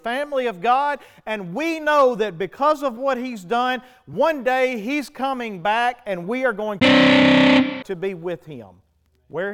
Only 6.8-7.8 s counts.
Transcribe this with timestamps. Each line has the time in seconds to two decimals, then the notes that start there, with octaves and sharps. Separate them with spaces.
6.82 C4 D4